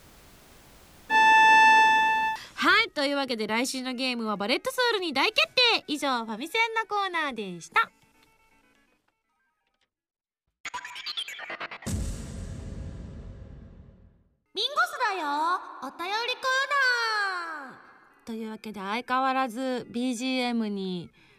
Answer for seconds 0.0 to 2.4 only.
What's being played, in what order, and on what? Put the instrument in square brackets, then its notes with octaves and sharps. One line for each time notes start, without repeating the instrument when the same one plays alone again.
[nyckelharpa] A5